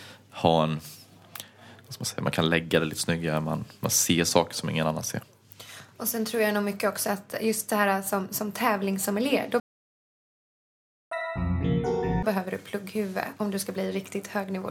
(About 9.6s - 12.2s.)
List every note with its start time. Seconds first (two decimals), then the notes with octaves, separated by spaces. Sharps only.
11.11 E5 F5 B5 E6 A#6 B6
11.36 B1 F2 F3
11.61 C#3 F3 A#3
11.84 B3 F#4 G4 A4 A#4 F#5
12.03 G#1 C#3 F3 A#5 A6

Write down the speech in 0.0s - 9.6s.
har en, vad ska man säga, man kan lägga det lite snyggare, man, man ser saker som ingen annan ser. Och sen tror jag nog mycket också att just det här som, som tävlingssommelier, då